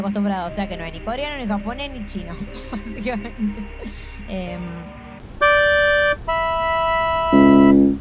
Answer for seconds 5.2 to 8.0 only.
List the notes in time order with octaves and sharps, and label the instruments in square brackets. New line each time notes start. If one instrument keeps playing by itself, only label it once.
[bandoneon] D5 D6 G6
E5 B5
[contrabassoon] C#2